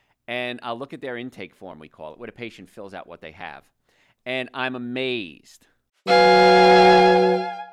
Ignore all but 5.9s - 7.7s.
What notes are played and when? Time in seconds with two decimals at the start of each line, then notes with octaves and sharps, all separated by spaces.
6.08 F#3 B4 F5 G#5